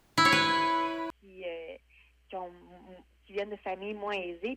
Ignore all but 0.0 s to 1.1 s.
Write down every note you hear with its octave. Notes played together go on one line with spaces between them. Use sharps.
E4
C#5
B4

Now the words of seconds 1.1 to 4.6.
qui, euh, qui viennent de familles moins aisées,